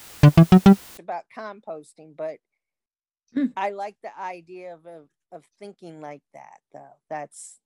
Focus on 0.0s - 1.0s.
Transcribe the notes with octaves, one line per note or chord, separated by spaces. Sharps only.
D3
E3
F#3
G3